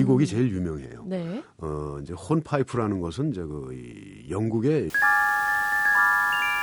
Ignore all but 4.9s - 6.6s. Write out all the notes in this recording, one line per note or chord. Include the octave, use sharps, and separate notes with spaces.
G#6
G#5 D6 F6 A6
A6
A6
G#6
B5 D6 F6 A6
F7
D7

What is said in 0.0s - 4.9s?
곡이 제일 유명해요. 네. 어, 이제 hornpipe라는 것은 이제 그 이, 영국의